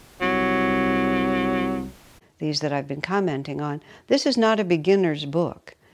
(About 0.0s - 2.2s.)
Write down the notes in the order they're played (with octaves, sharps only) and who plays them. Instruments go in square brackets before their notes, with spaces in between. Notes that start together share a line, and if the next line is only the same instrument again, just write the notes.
[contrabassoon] C2 [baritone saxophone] F#3